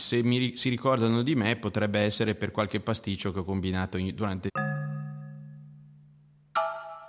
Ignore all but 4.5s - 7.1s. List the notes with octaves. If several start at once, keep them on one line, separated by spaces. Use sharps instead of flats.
D3 G#3
E5 G#5 A5 D6 E6 F6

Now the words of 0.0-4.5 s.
Se mi, si ricordano di me potrebbe essere per qualche pasticcio che ho combinato durante